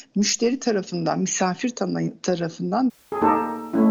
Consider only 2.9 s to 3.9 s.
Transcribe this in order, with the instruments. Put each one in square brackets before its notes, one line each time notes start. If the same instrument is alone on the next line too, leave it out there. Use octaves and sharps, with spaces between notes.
[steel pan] G#4
A#3 D#4 G4 A4
A3 C#4 E4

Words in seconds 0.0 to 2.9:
müşteri tarafından, misafir tarafından